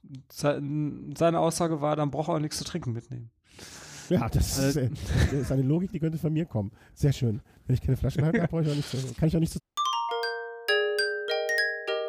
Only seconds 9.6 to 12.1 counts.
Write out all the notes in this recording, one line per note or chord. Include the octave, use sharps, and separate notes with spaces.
D6
C6
A#5
A#4 F5
G6
G#4 D5 G5 G#6
G6
A#4 D#5 G5
A#6
G#6
G4 A#4 D#5 G5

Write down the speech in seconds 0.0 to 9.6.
se seine Aussage war, dann braucht er auch nichts zu trinken mitnehmen. Ja, das ist, Äh, äh, das ist eine Logik, die könnte von mir kommen. Sehr schön. Wenn ich keine Flaschenhalter habe, brauche ich auch nicht zu, kann ich auch nicht zu